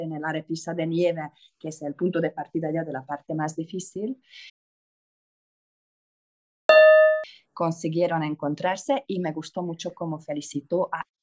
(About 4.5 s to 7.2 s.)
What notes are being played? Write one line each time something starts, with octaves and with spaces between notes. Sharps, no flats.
D#5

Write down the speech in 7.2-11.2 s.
consiguieron encontrarse y me gustó mucho cómo felicitó a